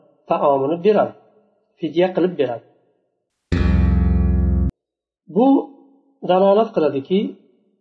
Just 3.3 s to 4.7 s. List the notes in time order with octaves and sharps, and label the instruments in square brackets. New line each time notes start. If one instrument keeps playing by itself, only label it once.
[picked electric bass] C2 F2